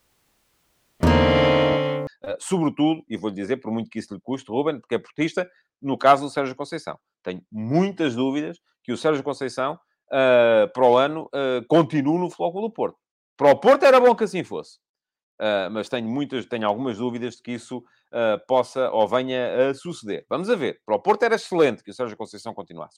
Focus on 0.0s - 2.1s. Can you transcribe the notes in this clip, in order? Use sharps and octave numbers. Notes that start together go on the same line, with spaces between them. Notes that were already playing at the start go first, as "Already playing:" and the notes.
E2 D3 A#3 C4 C#4 D#4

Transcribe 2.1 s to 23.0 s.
uh, sobretudo, e vou-lhe dizer, por muito que isso lhe custe, Ruben, porque é portista, no caso do Sérgio Conceição. Tenho muitas dúvidas que o Sérgio Conceição, uh, para o ano, uh, continue no Futebol do Porto. Para o Porto era bom que assim fosse. Uh, mas tenho muitas, tenho algumas dúvidas de que isso uh, possa ou venha a suceder. Vamos a ver. Para o Porto era excelente que o Sérgio Conceição continuasse.